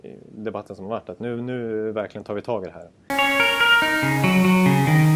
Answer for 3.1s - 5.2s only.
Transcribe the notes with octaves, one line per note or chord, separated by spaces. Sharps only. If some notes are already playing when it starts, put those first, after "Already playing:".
Already playing: C#4
C#5
A#4
A#4
D#4
C#3
F#3
F#3
C#3
D#3